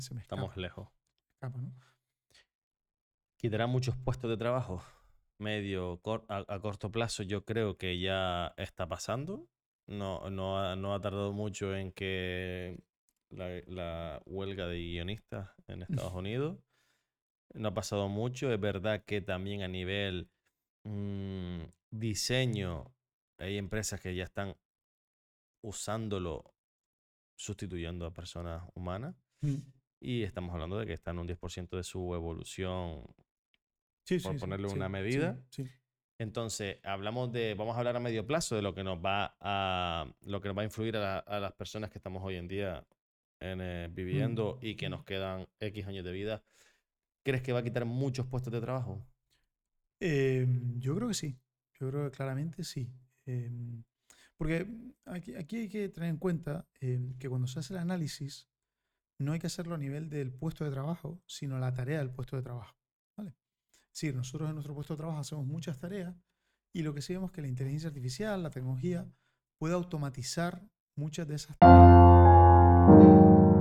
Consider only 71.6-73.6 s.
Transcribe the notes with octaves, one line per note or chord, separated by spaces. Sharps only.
F2 F3 F5
G#5
G#2 D#3 F#3